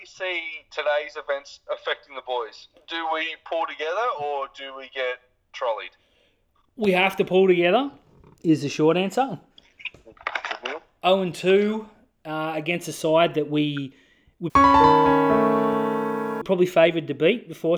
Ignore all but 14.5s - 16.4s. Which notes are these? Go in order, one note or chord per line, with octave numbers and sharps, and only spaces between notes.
C#4 C#6
B5
A5
D#3 B5
C#4
A3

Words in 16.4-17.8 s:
probably favoured to beat before